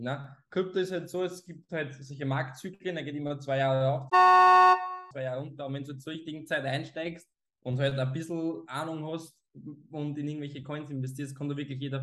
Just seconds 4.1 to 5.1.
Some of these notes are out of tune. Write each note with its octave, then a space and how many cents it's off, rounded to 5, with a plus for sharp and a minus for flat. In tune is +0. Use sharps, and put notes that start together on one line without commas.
F#4 -10 A#5 -40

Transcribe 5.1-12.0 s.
zwei Jahre runter. Und wenn du zur richtigen Zeit einsteigst, und halt ein bisschen Ahnung hast und in irgendwelche Coins investierst, kann da wirklich jeder